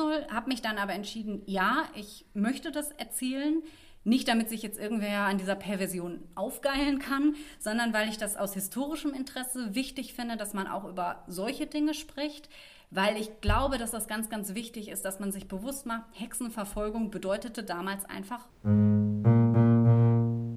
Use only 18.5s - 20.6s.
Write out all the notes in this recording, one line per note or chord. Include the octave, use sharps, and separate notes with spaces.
G#2
A#2
A#2
A#2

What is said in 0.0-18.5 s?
soll, habe mich dann aber entschieden, ja, ich möchte das erzählen. Nicht damit sich jetzt irgendwer an dieser Perversion aufgeilen kann, sondern weil ich das aus historischem Interesse wichtig finde, dass man auch über solche Dinge spricht, weil ich glaube, dass das ganz, ganz wichtig ist, dass man sich bewusst macht, Hexenverfolgung bedeutete damals einfach